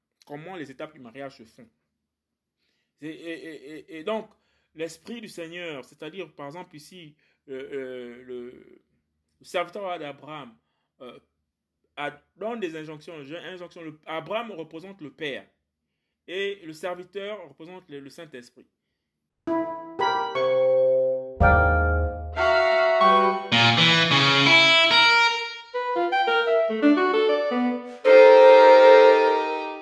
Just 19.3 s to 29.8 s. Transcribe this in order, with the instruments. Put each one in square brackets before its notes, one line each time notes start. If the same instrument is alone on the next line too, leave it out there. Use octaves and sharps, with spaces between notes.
[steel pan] E4
G4 A#4 B5
[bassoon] C3 [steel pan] C#6
[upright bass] D#2 E4 [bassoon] G#2 [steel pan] A#4 D5 G5 [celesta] F5 F6
[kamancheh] F#4 A#5 [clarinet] E5 [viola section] F5
[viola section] G3 F#4 B4 [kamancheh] G5 [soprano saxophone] C#6
[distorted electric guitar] A#2
E3
C#3
E4
A#4
[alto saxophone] B4
F4
G5
A#4
E5
A3
D4
F#4
A4
D5
B3
[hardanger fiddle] D#4 G4 [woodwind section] A4 A#4 [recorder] C5